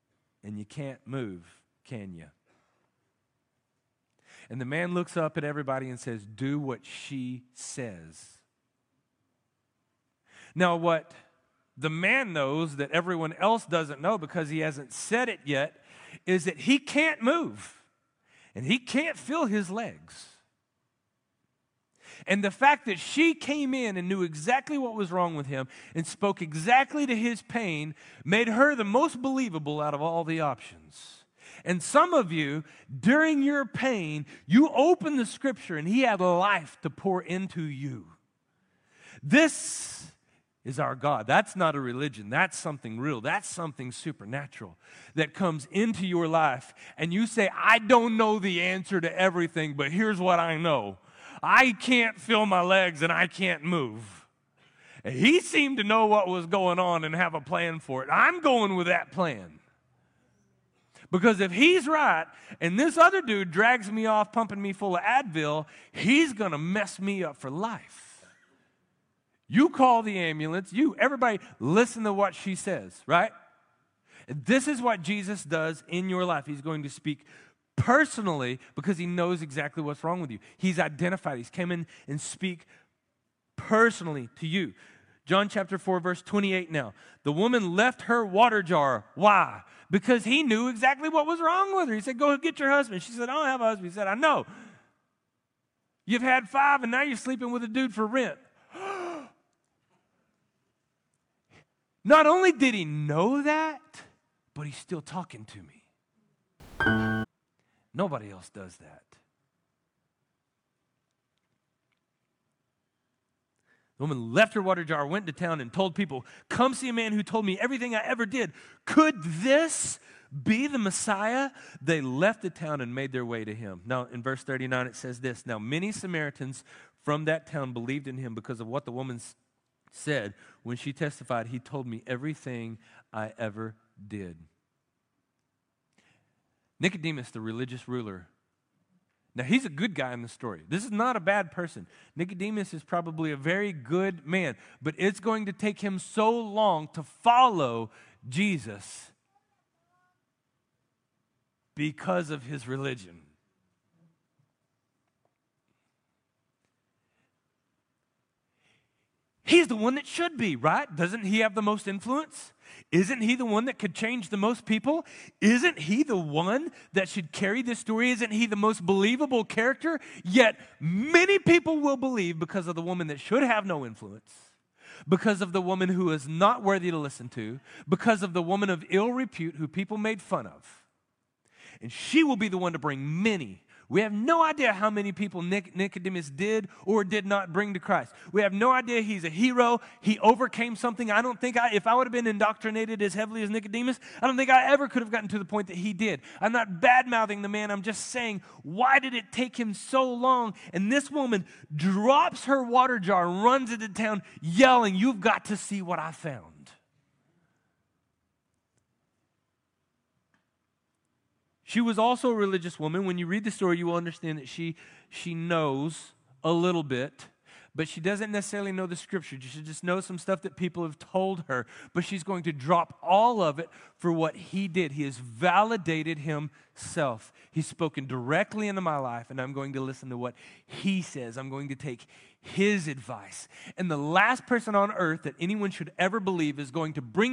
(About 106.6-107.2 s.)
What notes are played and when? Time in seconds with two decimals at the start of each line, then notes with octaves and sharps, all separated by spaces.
106.80 G6
106.86 A2 F#6